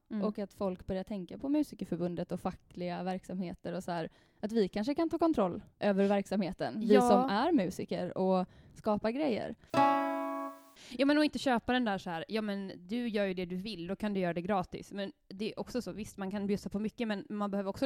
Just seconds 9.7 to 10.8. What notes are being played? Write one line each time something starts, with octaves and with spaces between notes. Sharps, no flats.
C#4 E4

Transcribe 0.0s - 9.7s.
Mm. Och att folk börjar tänka på Musikerförbundet och fackliga verksamheter och så här. Att vi kanske kan ta kontroll över verksamheten, vi Ja. som är musiker och skapar grejer.